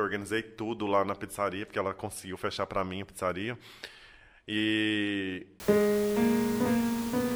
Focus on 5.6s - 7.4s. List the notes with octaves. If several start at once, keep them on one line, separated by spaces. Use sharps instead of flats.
G#3
A#3
B3
A#3
B3